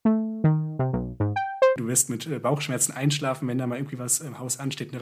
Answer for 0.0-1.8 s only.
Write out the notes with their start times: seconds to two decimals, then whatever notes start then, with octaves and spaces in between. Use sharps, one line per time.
0.05 A3
0.44 D#3
0.79 C3
0.93 B1
1.20 G#2
1.36 G5
1.62 C5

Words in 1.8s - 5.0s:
Du wirst mit äh, Bauchschmerzen einschlafen, wenn da mal irgendwie was im Haus ansteht, eine